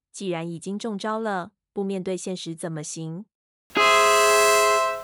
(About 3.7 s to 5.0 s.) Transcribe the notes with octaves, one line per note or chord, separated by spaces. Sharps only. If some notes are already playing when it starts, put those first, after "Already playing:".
G#4 C5 E5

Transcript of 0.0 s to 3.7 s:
既然已经中招了，不面对现实怎么行？